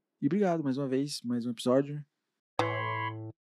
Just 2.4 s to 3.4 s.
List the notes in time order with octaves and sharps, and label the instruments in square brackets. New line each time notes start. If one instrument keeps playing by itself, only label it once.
[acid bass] A2 [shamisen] E3 [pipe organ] C#5 B5 C6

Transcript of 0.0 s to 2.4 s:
e obrigado mais uma vez, mais um episódio.